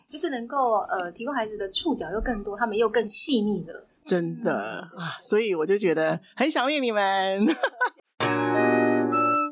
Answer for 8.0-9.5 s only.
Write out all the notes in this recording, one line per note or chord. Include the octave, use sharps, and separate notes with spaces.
A#2 F#3 D4 G#5
B3 G4 D#5
D5 E6